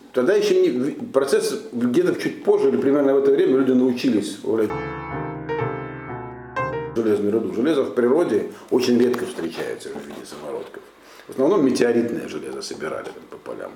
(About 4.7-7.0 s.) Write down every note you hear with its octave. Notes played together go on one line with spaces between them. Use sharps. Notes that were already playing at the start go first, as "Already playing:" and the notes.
Already playing: D2 C#3 E3 A4
C#2 C3 D#3
A#4
C#2 C3 D#3 A4
C#2 B2
D2 C3 D#3 C5
A#4